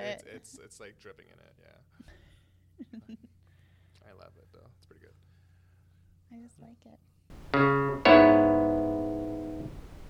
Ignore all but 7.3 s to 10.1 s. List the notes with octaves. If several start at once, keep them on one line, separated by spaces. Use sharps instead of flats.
C#3
G#2 B3 E4 C#5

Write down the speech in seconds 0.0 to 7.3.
it's, it's it's like dripping in it. Yeah, I love it though. It's pretty good. I just like it.